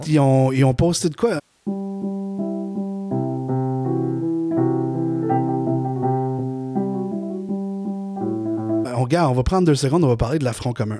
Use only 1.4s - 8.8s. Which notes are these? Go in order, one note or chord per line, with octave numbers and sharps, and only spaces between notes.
G3
G3
G3 E4
G3
C3 E4
C3
E3 F#4
E3
E4
C3 F#4
E3
A4
C3 G4
G4
C3 E4
G4
F#4
C3 G4
C3
G3 G4
F#4
G3 E4
E4
F#4
G3
G3
G4
A2 F#4
E4
A2
E4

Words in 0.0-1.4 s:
ils ont, ils ont posté de quoi?